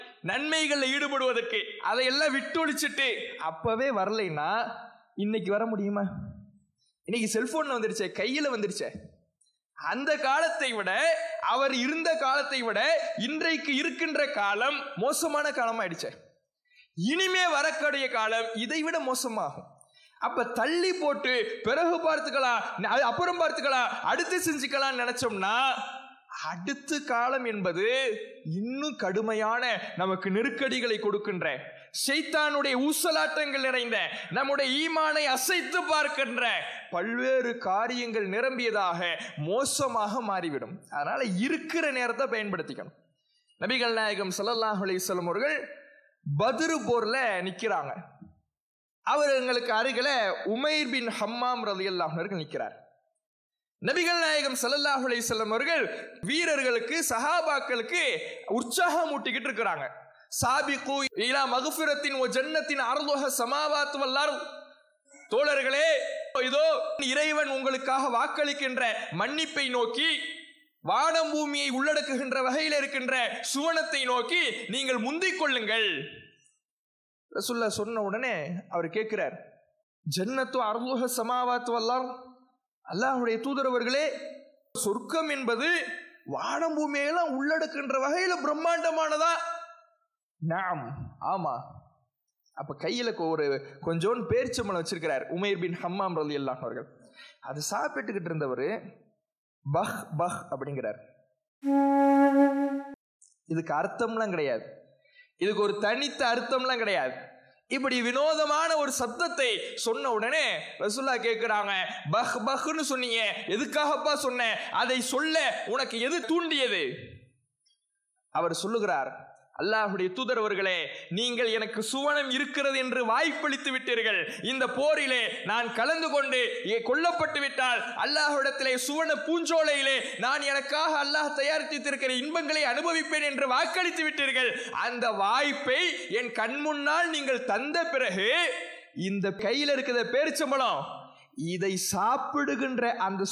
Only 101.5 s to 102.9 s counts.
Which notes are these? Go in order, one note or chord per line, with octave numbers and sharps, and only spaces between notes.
C#4